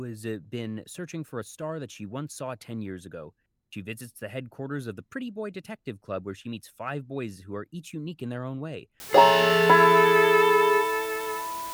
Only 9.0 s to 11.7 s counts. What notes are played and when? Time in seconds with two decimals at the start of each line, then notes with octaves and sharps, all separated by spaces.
9.14 G#4 A4 C#5 E5 G#5 A#5
9.69 E4 B5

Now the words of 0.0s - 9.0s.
has uh, been searching for a star that she once saw 10 years ago. She visits the headquarters of the Pretty Boy Detective Club where she meets five boys who are each unique in their own way.